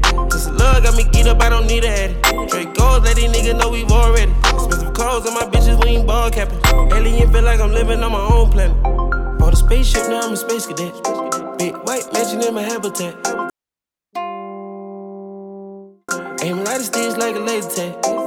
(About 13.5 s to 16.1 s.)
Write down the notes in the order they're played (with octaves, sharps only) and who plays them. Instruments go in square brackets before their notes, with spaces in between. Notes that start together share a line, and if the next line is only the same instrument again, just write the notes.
[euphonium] G3 [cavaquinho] F4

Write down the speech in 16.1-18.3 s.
Aim a lot of sticks like a laser tag.